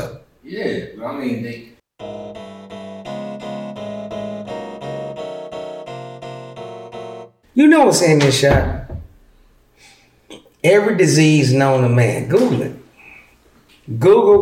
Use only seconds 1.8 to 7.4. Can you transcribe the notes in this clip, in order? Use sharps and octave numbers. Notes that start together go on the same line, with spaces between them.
A#1 G#2 E3
G2 E3 A3
G2 E3 A3
C#3 F3 G#3 B3 D4
C#3 F3 G#3 B3 D4
A1 A2 E3 G#3
A1 A2 E3 G#3
C#2 C#3 F#3 A#3 D#4
C#2 C#3 F#3 A#3 D#4
D#3 F#3 A3 C#4
D#3 F#3 A3 C#4
C3 F3 A#3 D4
C3 F3 A#3 D4
A#2 F#3 A3
A#2 F#3 A3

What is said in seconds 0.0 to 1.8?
them. Yeah, but I mean they.